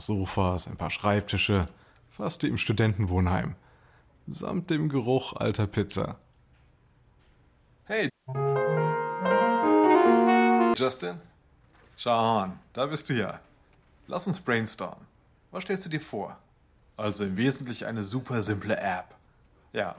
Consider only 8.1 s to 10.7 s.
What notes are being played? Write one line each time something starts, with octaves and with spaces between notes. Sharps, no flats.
C3
C#3 G#4
C5
D#3
A#4
F#3
C5
G#3 A#4
A#3
D#4 G#4
D#4 F#4
F4
A#3
F#4
F4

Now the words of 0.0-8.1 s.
Sofas, ein paar Schreibtische, fast wie im Studentenwohnheim. Samt dem Geruch alter Pizza. Hey